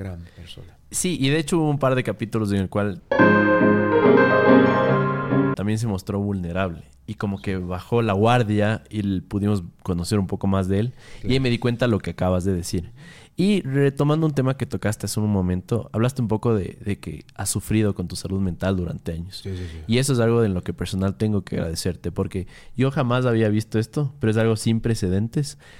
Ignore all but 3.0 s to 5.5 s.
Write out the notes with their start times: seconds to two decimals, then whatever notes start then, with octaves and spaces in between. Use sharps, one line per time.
3.12 C#5
3.19 G#2 F3 G#3 C5
3.60 G#2 F3 G#3
3.92 A#4
4.02 C3 G3 A#3 C#4 G#4
4.17 C5
4.30 D#5
4.45 C3 G3 A#3 C#4 G#5
4.66 C6
4.88 C#3 G3 C#4
5.30 C#3 G3 C#4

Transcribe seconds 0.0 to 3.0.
gran persona. Sí, y de hecho hubo un par de capítulos en el cual